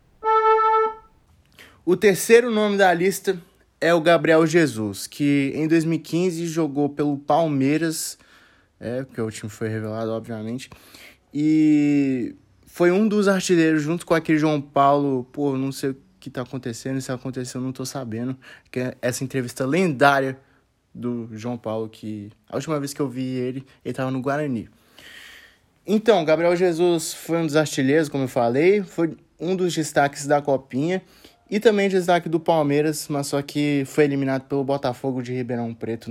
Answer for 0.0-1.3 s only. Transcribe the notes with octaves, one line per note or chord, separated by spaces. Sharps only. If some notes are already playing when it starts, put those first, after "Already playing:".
A4